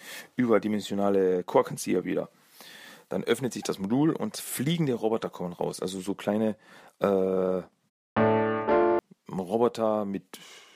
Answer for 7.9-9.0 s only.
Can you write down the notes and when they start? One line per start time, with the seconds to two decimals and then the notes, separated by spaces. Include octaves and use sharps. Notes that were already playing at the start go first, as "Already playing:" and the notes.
8.16 A2 A3 D4
8.68 A3 D4 F4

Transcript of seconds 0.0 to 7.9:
überdimensionale Korkenzieher wieder. Dann öffnet sich das Modul und fliegende Roboter kommen raus. Also so kleine äh,